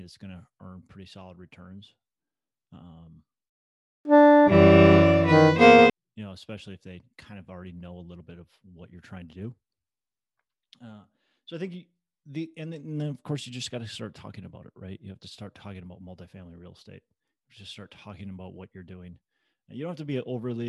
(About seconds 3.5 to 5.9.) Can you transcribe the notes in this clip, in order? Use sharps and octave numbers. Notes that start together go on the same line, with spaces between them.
D4
F#2 E3 G3 D5
D#3 B4
A#3 B3 G#4 C5